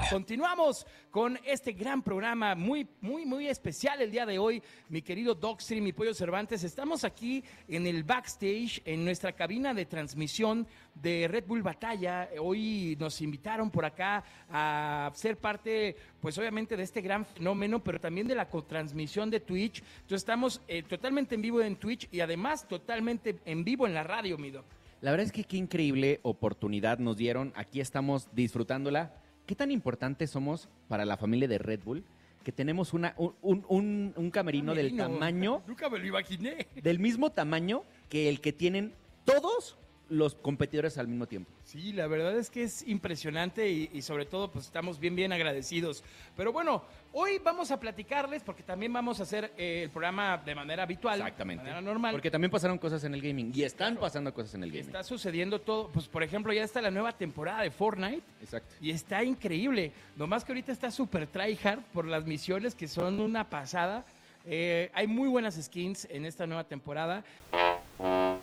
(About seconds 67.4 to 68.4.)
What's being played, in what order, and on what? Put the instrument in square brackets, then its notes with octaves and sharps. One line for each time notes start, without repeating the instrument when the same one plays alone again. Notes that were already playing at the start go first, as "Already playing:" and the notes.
[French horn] F2
F#2